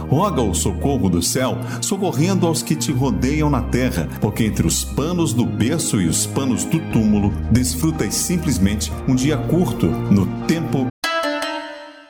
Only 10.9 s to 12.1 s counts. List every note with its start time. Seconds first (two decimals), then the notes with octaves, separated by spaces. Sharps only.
11.04 E4
11.23 D4
11.42 D#4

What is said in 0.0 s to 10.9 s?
Roga o socorro do céu, socorrendo aos que te rodeiam na terra, porque entre os panos do berço e os panos do túmulo, desfrutas simplesmente um dia curto, no tempo